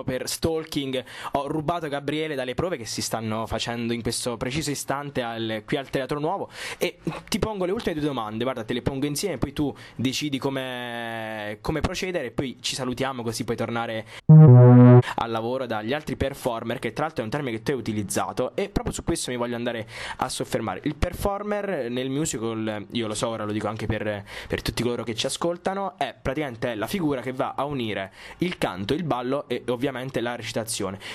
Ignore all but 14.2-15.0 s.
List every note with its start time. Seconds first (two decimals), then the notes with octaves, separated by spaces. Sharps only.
14.29 D#3
14.47 B2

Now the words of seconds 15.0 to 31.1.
alla lavoro dagli altri performer, che tra l'altro è un termine che tu hai utilizzato, e proprio su questo mi voglio andare a soffermare. Il performer nel musical, io lo so, ora lo dico anche per, per tutti coloro che ci ascoltano, è praticamente la figura che va a unire il canto, il ballo e ovviamente la recitazione.